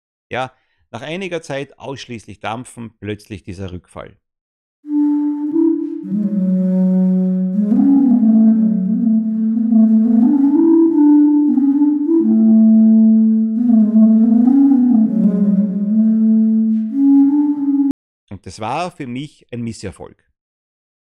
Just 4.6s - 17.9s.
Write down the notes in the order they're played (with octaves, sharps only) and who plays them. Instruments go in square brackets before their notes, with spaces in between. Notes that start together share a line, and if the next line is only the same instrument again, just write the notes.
[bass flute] D4
D4
E4
F#3
G#3
F#3
G#3
B3
C#4
B3
G#3
A3
F#3
A3
B3
A3
A3
B3
A3
A3
B3
D4
C#4
D4
E4
D4
B3
C#4
D4
E4
A3
B3
A3
G#3
A3
B3
C#4
B3
A3
F#3
G#3
F#3
G#3
A3
C#4
D4
C#4